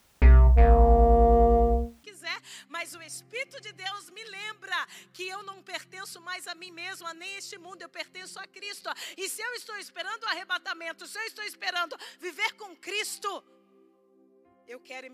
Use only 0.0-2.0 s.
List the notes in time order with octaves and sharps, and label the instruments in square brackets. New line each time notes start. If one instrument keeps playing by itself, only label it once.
[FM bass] B1 [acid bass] C3
[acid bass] G#1 [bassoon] A#3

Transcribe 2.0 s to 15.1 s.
quiser, mas o Espírito de Deus me lembra que eu não pertenço mais a mim mesmo, a nem este mundo, eu pertenço a Cristo. E se eu estou esperando o arrebatamento, se eu estou esperando viver com Cristo, eu quero